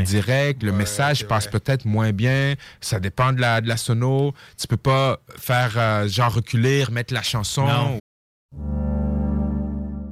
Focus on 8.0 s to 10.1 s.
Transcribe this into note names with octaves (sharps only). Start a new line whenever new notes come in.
D2 G3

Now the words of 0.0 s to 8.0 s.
direct, le message passe peut-être moins bien, ça dépend de la, de la sono. Tu peux pas faire euh, genre reculer, remettre la chanson, Non.